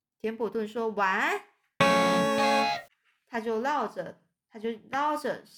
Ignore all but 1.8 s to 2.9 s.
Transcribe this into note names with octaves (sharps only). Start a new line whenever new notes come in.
F#2 F3 A3 C#4 C#5
D#5 F5 G#5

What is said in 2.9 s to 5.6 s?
他就绕着，他就绕着